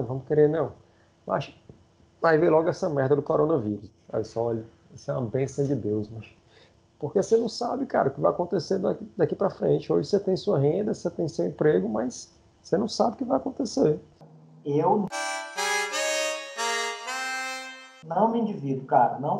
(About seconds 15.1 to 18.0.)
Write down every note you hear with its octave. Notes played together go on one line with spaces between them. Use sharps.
D4 E4 G5
G3 G#4 G#5
D#4 C#5 D#5
A#3 G#4 A#5
C4 C5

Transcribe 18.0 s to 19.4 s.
não me endivido, cara. Não